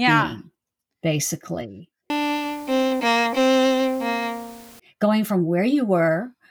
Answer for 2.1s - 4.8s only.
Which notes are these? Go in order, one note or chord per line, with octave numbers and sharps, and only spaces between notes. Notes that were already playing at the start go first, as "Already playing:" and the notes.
Already playing: D4
C4
A#3
C4
A#3